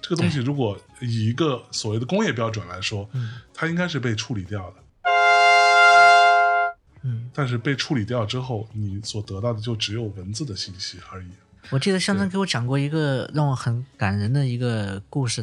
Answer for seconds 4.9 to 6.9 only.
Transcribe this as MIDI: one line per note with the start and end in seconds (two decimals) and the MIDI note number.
5.07 6.66 68
5.07 6.66 72
5.07 6.66 77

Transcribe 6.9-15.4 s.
嗯，但是被处理掉之后，你所得到的就只有文字的信息而已。我记得象征给我讲过一个让我很感人的一个故事。